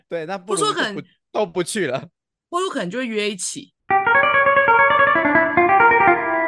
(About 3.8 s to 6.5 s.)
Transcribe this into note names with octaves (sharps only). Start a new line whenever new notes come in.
G4
A#4
C#5
D5
C#5
C#5
C#5
A#4
C#5
D5
C#5
D5
E4
D4
E4
F4
G4
A#4
A#4
G4
F4
E4